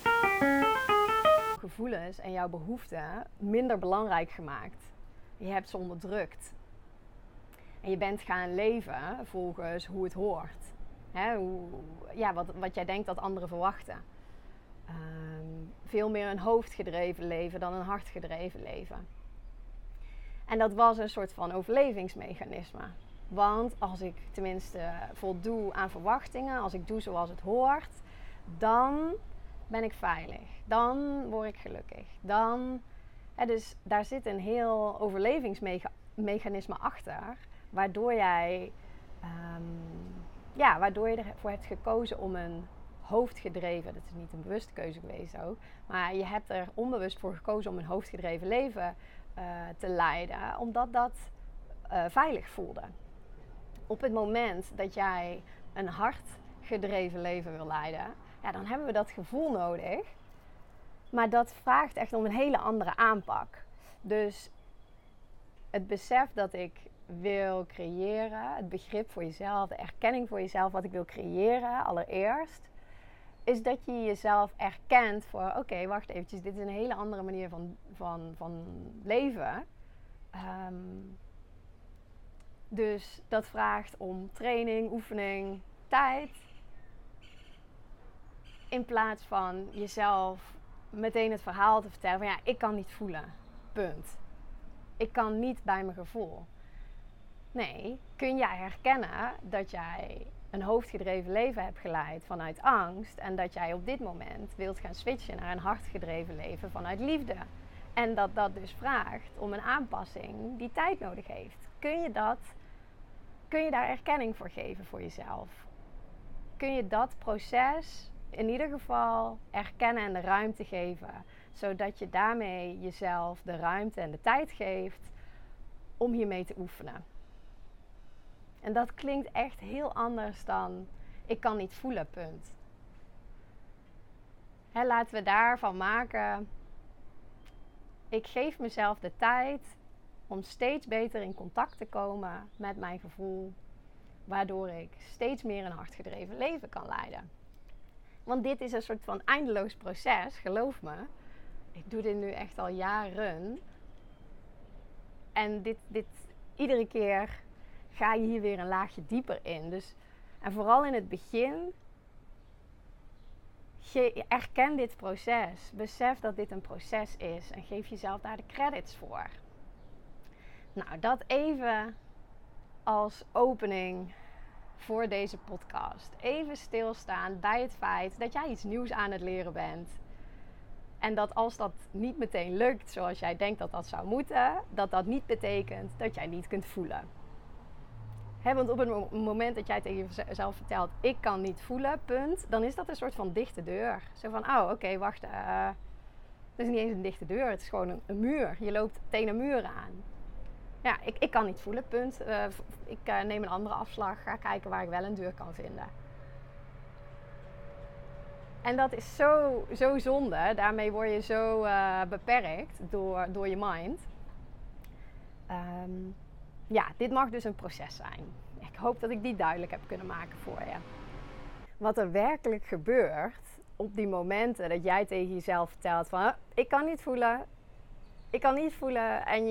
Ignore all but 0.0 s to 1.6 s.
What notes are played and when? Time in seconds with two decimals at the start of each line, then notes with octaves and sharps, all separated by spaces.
0.06 A#4
0.23 G4
0.41 C#4
0.62 A4
0.75 C5
0.89 G#4
1.08 A4
1.25 D#5
1.38 A4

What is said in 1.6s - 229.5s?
gevoelens en jouw behoeften minder belangrijk gemaakt. Je hebt ze onderdrukt. En je bent gaan leven volgens hoe het hoort. hoe, ja, wat, wat jij denkt dat anderen verwachten. Ehm, veel meer een hoofdgedreven leven dan een hartgedreven leven. En dat was een soort van overlevingsmechanisme. Want als ik tenminste voldoe aan verwachtingen, als ik doe zoals het hoort, dan ben ik veilig. Dan word ik gelukkig. Dan, hè, dus daar zit een heel overlevingsmechanisme achter, waardoor jij, um, ja, waardoor je ervoor hebt gekozen om een hoofdgedreven, dat is niet een bewuste keuze geweest ook, maar je hebt er onbewust voor gekozen om een hoofdgedreven leven uh, te leiden, omdat dat uh, veilig voelde. Op het moment dat jij een hartgedreven leven wil leiden, ja, dan hebben we dat gevoel nodig. Maar dat vraagt echt om een hele andere aanpak. Dus het besef dat ik wil creëren, het begrip voor jezelf, de erkenning voor jezelf, wat ik wil creëren, allereerst, is dat je jezelf erkent voor: oké, wacht eventjes, dit is een hele andere manier van, van, van leven. Ehm, dus dat vraagt om training, oefening, tijd. In plaats van jezelf meteen het verhaal te vertellen van ja, ik kan niet voelen. Punt. Ik kan niet bij mijn gevoel. Nee, kun jij herkennen dat jij een hoofdgedreven leven hebt geleid vanuit angst en dat jij op dit moment wilt gaan switchen naar een hartgedreven leven vanuit liefde. En dat dat dus vraagt om een aanpassing die tijd nodig heeft. Kun je dat, kun je daar erkenning voor geven voor jezelf? Kun je dat proces in ieder geval erkennen en de ruimte geven. Zodat je daarmee jezelf de ruimte en de tijd geeft om hiermee te oefenen. En dat klinkt echt heel anders dan ik kan niet voelen, punt. Laten we daarvan maken. Ik geef mezelf de tijd om steeds beter in contact te komen met mijn gevoel, waardoor ik steeds meer een hartgedreven leven kan leiden. Want dit is een soort van eindeloos proces, geloof me. Ik doe dit nu echt al jaren. En dit, dit, iedere keer ga je hier weer een laagje dieper in. Dus, en vooral in het begin, erken dit proces. Besef dat dit een proces is en geef jezelf daar de credits voor. Nou, dat even als opening voor deze podcast. Even stilstaan bij het feit dat jij iets nieuws aan het leren bent. En dat als dat niet meteen lukt zoals jij denkt dat dat zou moeten, dat dat niet betekent dat jij niet kunt voelen. want op het moment dat jij tegen jezelf vertelt, ik kan niet voelen, punt, dan is dat een soort van dichte deur. Zo van, oh oké, wacht, uh, het is niet eens een dichte deur, het is gewoon een, een muur. Je loopt tegen een muur aan ja, ik, ik kan niet voelen, punt. Uh, ik uh, neem een andere afslag, ga kijken waar ik wel een deur kan vinden. En dat is zo, zo zonde. Daarmee word je zo uh, beperkt door, door je mind. Um, ja, dit mag dus een proces zijn. Ik hoop dat ik die duidelijk heb kunnen maken voor je. Wat er werkelijk gebeurt op die momenten dat jij tegen jezelf vertelt van... Ik kan niet voelen, ik kan niet voelen en